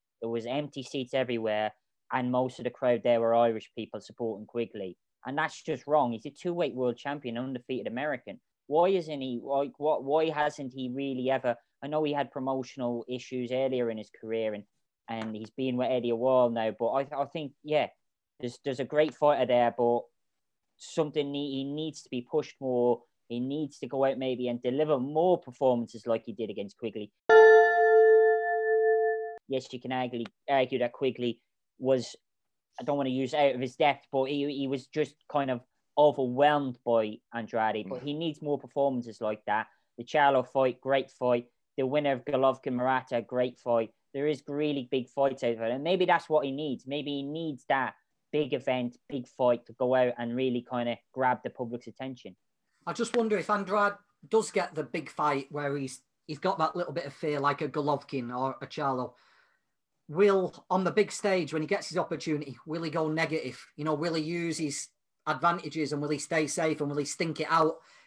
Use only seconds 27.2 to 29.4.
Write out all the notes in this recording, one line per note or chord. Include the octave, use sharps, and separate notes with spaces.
A4 F5 A6